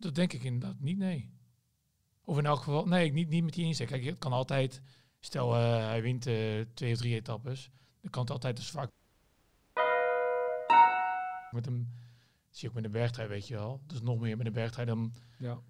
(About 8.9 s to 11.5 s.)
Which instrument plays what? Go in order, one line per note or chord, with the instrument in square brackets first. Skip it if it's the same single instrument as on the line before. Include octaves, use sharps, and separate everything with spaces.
[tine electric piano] B4 D#5 F5
[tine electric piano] F#5 E6 [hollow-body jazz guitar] A#5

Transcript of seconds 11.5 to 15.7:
met hem, zie je ook met een bergtrui, weet je wel. Dus nog meer met een bergtrui, dan Ja.